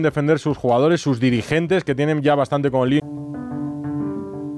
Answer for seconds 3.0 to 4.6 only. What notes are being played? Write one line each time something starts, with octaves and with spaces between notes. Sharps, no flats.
D3
D3
B3
D3
D3
D3
G3
G3
D3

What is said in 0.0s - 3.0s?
defender sus jugadores, sus dirigentes que tienen ya bastante con el lío